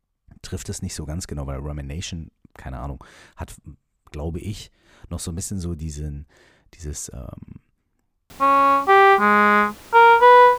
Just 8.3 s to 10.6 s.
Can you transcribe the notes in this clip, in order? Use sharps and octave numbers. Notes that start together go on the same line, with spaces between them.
C#4
G4
G#3
A#4
B4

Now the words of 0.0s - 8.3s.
trifft es nicht so ganz genau, weil Rumination, keine Ahnung, hat glaube ich, noch so ein bisschen so diesen, dieses, ähm,